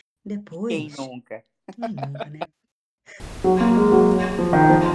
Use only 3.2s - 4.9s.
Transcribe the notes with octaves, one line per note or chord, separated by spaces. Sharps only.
F#3
A#3
G#3
F#3
F3
D#3
F3